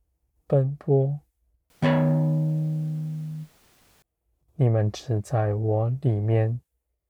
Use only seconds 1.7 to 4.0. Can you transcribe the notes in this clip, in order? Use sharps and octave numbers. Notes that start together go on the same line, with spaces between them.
D#3 B3 C#5 B5